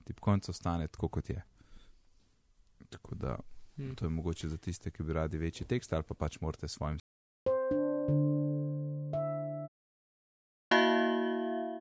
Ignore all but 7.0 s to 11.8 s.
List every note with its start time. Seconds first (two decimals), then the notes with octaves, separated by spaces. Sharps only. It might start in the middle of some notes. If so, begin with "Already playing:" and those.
7.46 C5
7.71 D4
8.08 D3
9.13 E5
10.71 A#3 E4 F#4 E5 F5